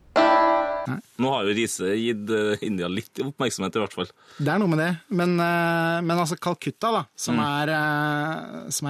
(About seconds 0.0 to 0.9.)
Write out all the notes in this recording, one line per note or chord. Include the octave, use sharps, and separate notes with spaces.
D4 E4 G4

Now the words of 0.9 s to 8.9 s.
Nei. Nå har jo Riise gitt uh, India litt oppmerksomhet, i hvert fall. Det er noe med det, men, uh, men altså Calcutta, da, som, er, uh, som